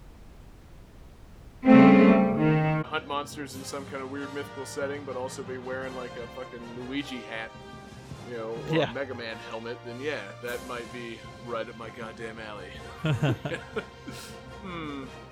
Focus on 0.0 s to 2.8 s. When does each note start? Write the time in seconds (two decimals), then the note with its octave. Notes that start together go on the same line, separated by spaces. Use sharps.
1.67 C#3 G3 A3 C4
2.04 G3
2.37 D#3